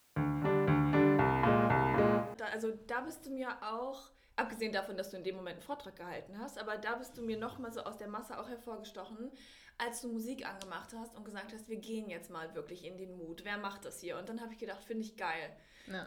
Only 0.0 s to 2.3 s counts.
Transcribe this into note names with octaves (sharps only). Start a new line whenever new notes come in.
D2
D3 G3 D4
D2
D3 G3 D4
C2
A#2 G#3
C2
A#2 G#3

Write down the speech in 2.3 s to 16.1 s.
also da bist du mir auch, abgesehen davon, dass du in dem Moment einen Vortrag gehalten hast, aber da bist du mir nochmal so aus der Masse auch hervorgestochen, als du Musik angemacht hast und gesagt hast, wir gehen jetzt mal wirklich in den Mut. Wer macht das hier? Und dann habe ich gedacht, finde ich geil. Ja.